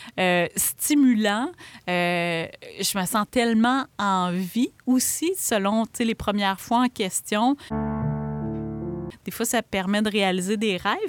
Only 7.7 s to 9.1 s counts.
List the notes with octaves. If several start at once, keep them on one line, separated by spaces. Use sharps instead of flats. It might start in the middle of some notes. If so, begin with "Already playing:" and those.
Already playing: D2 D3 A3
D2
A2
F3